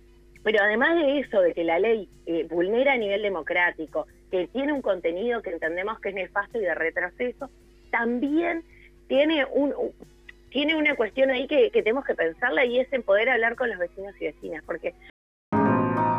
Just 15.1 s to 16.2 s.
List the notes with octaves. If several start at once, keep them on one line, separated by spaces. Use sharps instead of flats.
A1 G#3 D#4 G4
B2 F3 B4
D#4 F#5 D6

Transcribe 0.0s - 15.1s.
Pero además de eso, de que la ley eh, vulnera a nivel democrático, que tiene un contenido que entendemos que es nefasto y de retroceso, también tiene un tiene una cuestión ahí que, que tenemos que pensarla y es en poder hablar con los vecinos y vecinas, porque